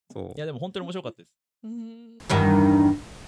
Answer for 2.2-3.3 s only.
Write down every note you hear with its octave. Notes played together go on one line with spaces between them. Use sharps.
E2 G2 D#3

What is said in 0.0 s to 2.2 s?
そう。い。やでも本当に面白かったです。うん。